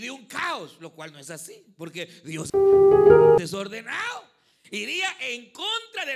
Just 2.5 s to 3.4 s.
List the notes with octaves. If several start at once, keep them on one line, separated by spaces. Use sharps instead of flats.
G4
G4
G#4
G#4
A#4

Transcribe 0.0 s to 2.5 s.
de un caos, lo cual no es así, porque Dios